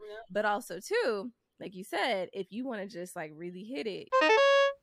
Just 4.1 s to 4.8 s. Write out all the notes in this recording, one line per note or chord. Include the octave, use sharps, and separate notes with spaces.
C5
D#4
A4
C#5